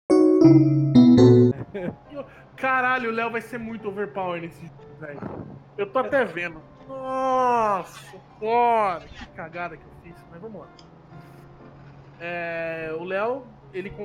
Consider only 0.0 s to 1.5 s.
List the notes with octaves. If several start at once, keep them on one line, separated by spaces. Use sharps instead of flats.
D#4 F#4 C#5
C#3 D#4 E4
B2 B3 E4
A#2 B3 C4 F#4 A4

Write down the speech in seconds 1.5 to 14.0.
Caralho, o Léo vai ser muito overpower nesse jogo, velho. Eu tô até vendo. Nossa, cara, que cagada que eu fiz. Mas vamos lá. É, o Léo, ele